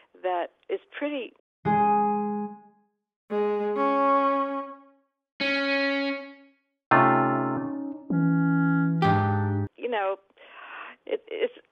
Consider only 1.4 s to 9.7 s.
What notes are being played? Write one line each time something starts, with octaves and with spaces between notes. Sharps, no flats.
G#3 G#4
G#3
C#4
C#4
C3 A3 C#4 D#4 F4
E3 C#4
G#2 D4 G4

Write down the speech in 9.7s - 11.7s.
You know, it, it's